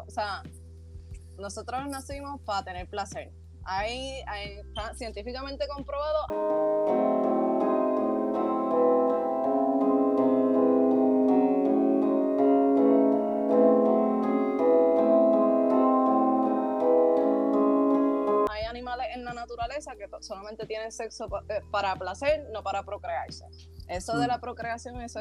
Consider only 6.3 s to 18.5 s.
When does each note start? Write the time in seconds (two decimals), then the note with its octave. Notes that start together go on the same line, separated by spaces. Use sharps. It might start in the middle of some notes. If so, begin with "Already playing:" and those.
Already playing: G#3 D#4
6.50 D#3
6.87 F#3 A3 C4
7.23 A2
7.60 G#3 D#4 G#4
7.97 A2
8.34 F#3 C4 E4
8.71 E3
9.07 C4 E4
9.44 C#3
9.81 G#3 C4
10.17 C3
10.54 E3 G#3
10.91 D#3
11.28 F#3 C#4
11.65 A2
12.02 G#3 D#4
12.38 C#3
12.75 E3 A3 D#4
13.12 C#3
13.49 E3 A3 C4
13.85 F#3
14.22 C#4 G#4
14.59 E3
14.96 A3 C4 E4
15.33 G#3
15.70 C4 F#4 A4
16.06 A2
16.43 G#3 C4 D#4
16.80 E3
17.17 A3 C#4
17.53 G#3
17.90 C#4 G#4
18.27 G#3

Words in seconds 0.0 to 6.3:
o sea, nosotros nacimos para tener placer. Hay, está científicamente comprobado,